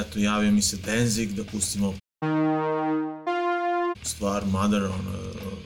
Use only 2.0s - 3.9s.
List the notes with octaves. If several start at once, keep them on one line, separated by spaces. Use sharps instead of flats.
D#3
F4